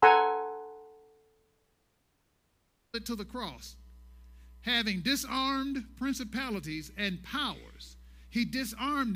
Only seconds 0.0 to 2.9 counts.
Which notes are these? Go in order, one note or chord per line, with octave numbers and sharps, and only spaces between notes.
A4 F#5 G#5 A#5 C6 E6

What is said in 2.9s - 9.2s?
it to the cross. Having disarmed principalities and powers, he disarmed